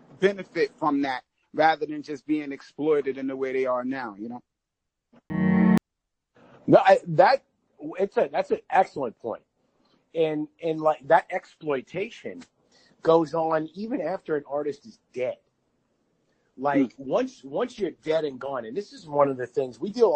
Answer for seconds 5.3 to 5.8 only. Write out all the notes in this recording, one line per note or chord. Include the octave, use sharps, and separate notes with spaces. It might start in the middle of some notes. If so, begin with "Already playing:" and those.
Already playing: F#2 D#3 F#3 A3